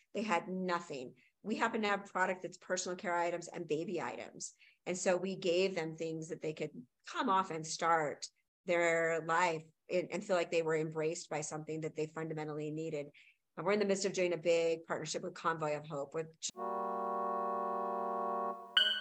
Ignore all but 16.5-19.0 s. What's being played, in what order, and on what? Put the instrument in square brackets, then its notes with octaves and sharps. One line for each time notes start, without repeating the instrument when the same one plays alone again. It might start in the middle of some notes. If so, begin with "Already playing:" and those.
[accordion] G3 A#3 F#4
[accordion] G#3 [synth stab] F#6 G6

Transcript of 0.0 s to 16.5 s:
they had nothing. We happen to have product that's personal care items and baby items. And so we gave them things that they could come off and start their life in, and feel like they were embraced by something that they fundamentally needed. And we're in the midst of doing a big partnership with Convoy of Hope, which